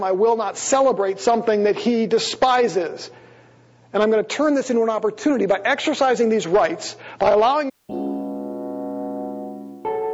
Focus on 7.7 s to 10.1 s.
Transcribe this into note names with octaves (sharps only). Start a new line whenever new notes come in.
B2 G#3 C#4 F4
F#3 A4